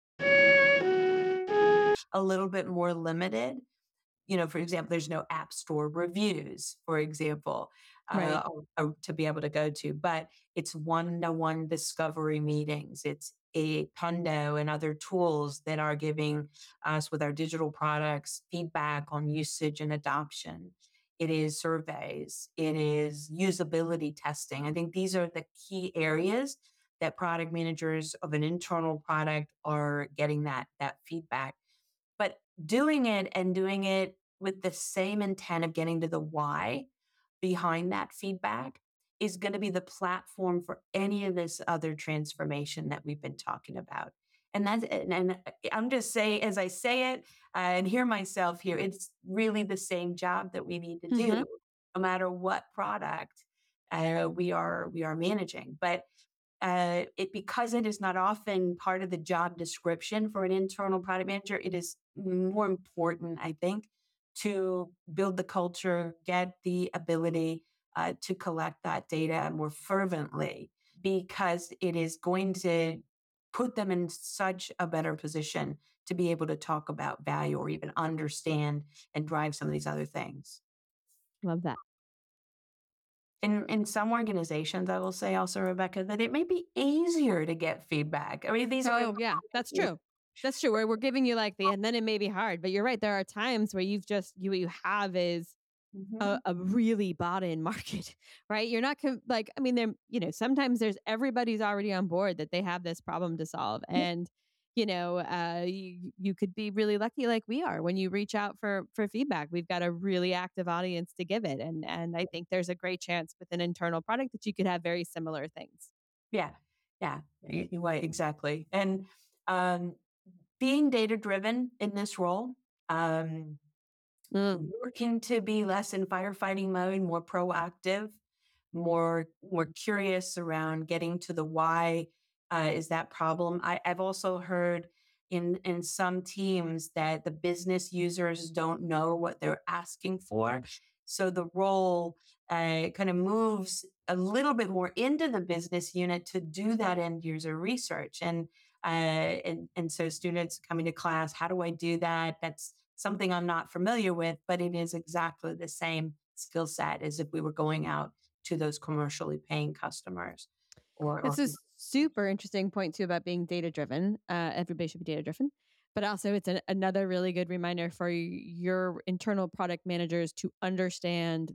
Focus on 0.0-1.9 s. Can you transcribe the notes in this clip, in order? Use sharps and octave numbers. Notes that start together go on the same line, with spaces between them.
C#5
F#4
G#4